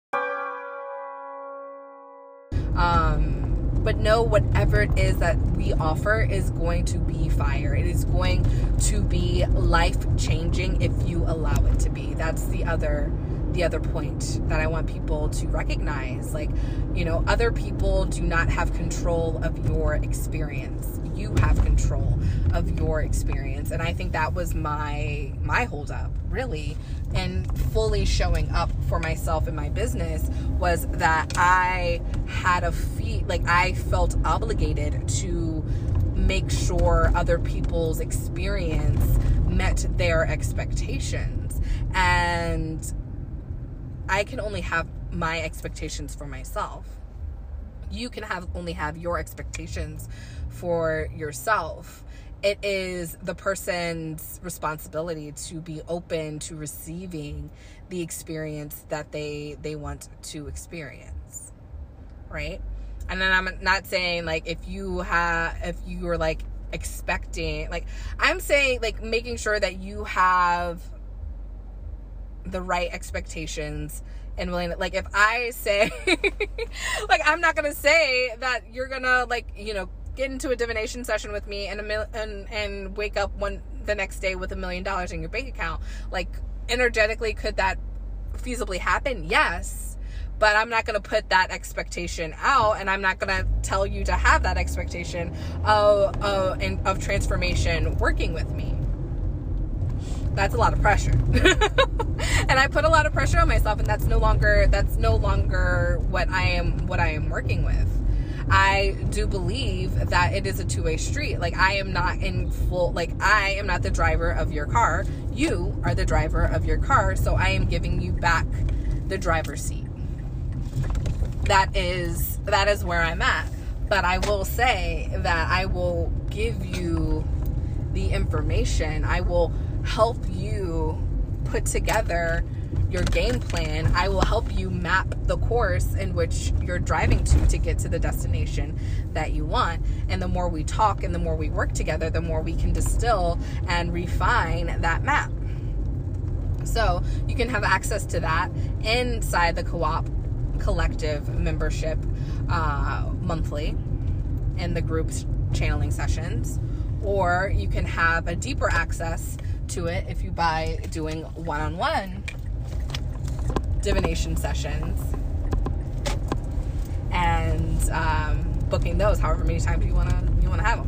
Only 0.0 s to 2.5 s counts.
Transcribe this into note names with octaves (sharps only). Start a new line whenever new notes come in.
C#4 B4 G5 D6